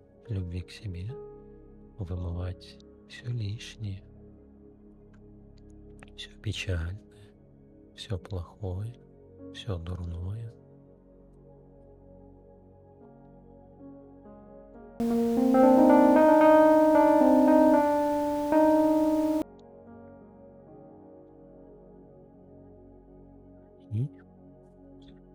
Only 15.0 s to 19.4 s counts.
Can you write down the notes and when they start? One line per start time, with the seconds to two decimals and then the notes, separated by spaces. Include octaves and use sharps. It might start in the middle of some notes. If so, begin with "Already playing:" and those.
Already playing: A#3
15.11 A#3
15.37 C4
15.54 C4
15.63 D4
15.78 D#4
15.89 D4
16.16 D#4
16.28 D4
16.41 D#4
16.95 D4
17.21 C4
17.48 D#4
17.74 D4
18.52 D#4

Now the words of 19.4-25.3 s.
И